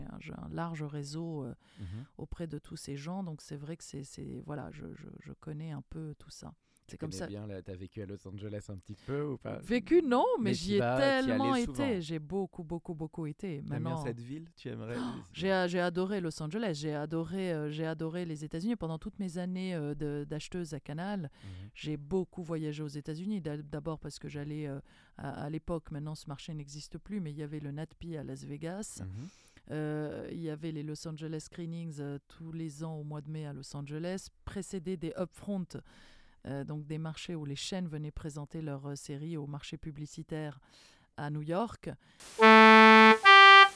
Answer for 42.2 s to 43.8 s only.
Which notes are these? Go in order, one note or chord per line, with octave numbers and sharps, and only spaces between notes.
A3
G4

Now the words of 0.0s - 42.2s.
j'ai un, large réseau euh, mhm. auprès de tous ces gens. Donc, c'est vrai que c'est, voilà, je, je, connais un peu tout ça. C'est comme ça. bien, là, as vécu à Los Angeles un petit peu ou pas? Vécu, non, mais, j'y ai tellement été. J'ai beaucoup, beaucoup, beaucoup été. Maintenant, bien cette ville? Tu aimerais J'ai adoré Los Angeles. J'ai adoré, euh, j'ai adoré les États-Unis. Pendant toutes mes années euh, d'acheteuse à Canal, mhm. j'ai beaucoup voyagé aux États-Unis. D'abord parce que j'allais euh, à, l'époque, maintenant ce marché n'existe plus, mais il y avait le NatPi à Las Vegas. Mhm. il y avait les Los Angeles Screenings tous les ans au mois de mai à Los Angeles, précédés des Upfront euh, donc des marchés où les chaînes venaient présenter leurs euh, séries au marché publicitaire à New York.